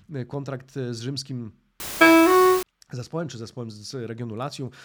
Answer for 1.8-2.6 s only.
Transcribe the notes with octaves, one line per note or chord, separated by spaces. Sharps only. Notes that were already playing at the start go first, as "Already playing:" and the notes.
E4
F#4